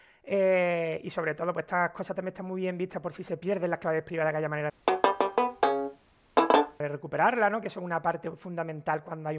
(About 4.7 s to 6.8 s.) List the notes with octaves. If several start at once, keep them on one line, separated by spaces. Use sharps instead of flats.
F#3
G3
G3
B3
C#3 C#4
E3 E4
E4
D3 D4